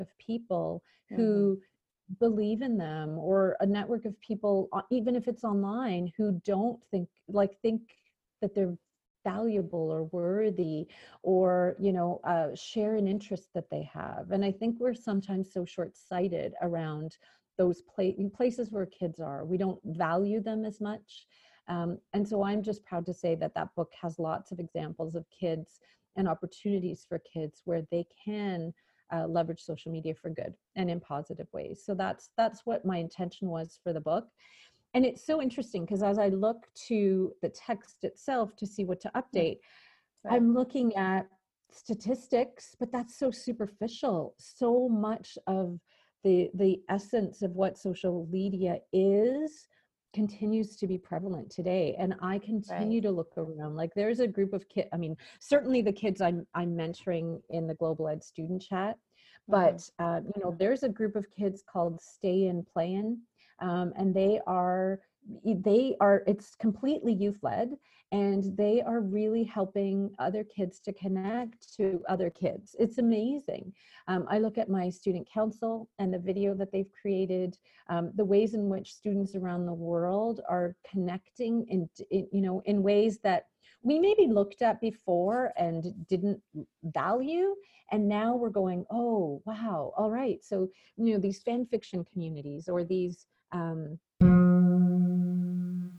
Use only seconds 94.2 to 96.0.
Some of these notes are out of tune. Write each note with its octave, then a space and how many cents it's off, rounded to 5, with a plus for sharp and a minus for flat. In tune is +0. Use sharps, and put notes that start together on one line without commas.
F3 +40